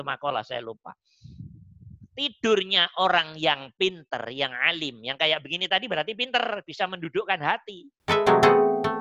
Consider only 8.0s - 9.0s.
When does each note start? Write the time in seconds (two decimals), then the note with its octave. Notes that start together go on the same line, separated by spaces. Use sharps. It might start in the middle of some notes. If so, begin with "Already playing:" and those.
8.08 G#3 A4 B4 E5
8.26 C3 E3 F#3 G#3 A3
8.43 A3 B3 C4 G#4 A4 F#5
8.84 A3